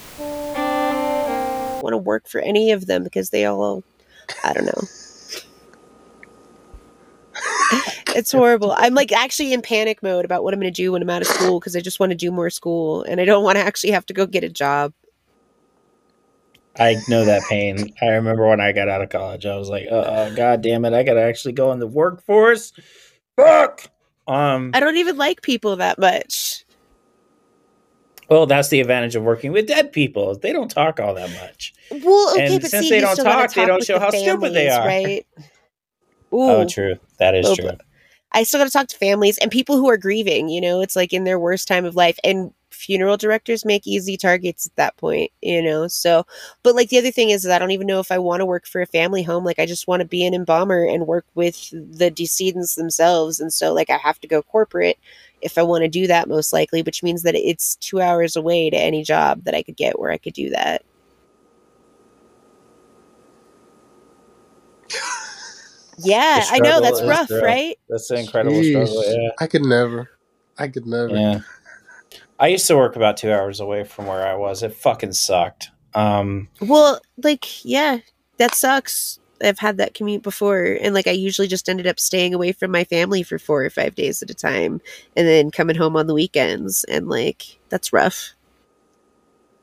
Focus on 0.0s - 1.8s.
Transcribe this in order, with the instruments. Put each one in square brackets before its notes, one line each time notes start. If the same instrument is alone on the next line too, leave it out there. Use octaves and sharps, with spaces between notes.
[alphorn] D4
[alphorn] C4 [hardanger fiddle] D4
[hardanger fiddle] C4 [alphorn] D4
[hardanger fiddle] A#3 [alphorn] C4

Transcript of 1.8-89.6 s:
want to work for any of them because they all i don't know it's horrible i'm like actually in panic mode about what i'm going to do when i'm out of school because i just want to do more school and i don't want to actually have to go get a job I know that pain. I remember when I got out of college, I was like, "Oh, uh god damn it, I gotta actually go in the workforce." Fuck. Um. i don't even like people that much Well, that's the advantage of working with dead people. They don't talk all that much. Well, okay, And but since see, they don't gotta talk, they don't show the how stupid they are. right? Oh, true. That is Oh, true. I still got to talk to families and people who are grieving. You know, it's like in their worst time of life, and funeral directors make easy targets at that point. You know, so but like the other thing is, I don't even know if I want to work for a family home. Like I just want to be an embalmer and work with the decedents themselves, and so like I have to go corporate if I want to do that, most likely, which means that it's two hours away to any job that I could get where I could do that. Yeah, I know that's is rough, real. right? That's an incredible Jeez. struggle. Yeah. I could never. I could never. Yeah. I used to work about two hours away from where I was. It fucking sucked. Um, Well, like, yeah, that sucks. I've had that commute before, and like, I usually just ended up staying away from my family for four or five days at a time, and then coming home on the weekends, and like, that's rough.